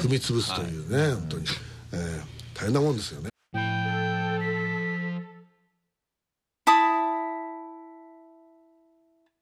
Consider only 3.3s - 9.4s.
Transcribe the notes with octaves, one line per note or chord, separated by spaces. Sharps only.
A2 F3 G5 B5
A4
B6
E4 A5 B5 D#6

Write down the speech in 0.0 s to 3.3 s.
踏み潰すというね、本当に、えー大変なもんですよね。